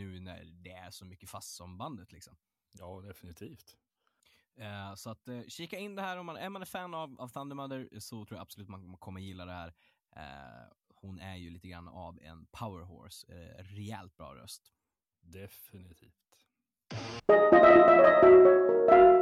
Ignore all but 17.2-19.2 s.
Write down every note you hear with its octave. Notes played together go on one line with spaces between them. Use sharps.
G#4 D#5
F4 D#5
E5
D#5
F4
E5
C#5
D#5
F#4 E5
C#5
A#4
E5
F#4 F5